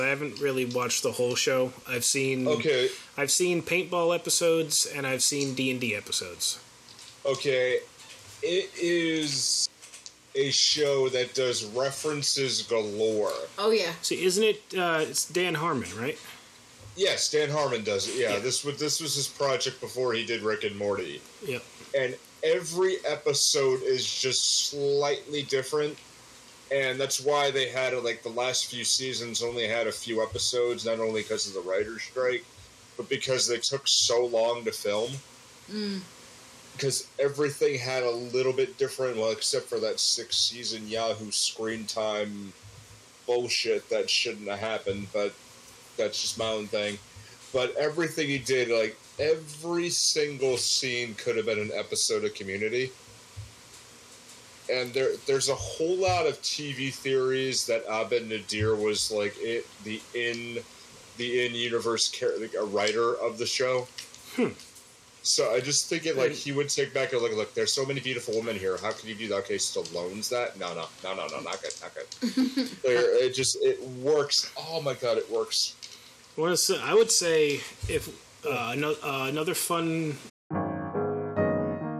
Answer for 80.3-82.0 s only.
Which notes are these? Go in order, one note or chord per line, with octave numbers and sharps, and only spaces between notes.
G#1 F#2 D#3
G#1 G#2 D#3 G#3 B3
F#1 F#2 D#3 G#3 B3 D#5
D#3 A#3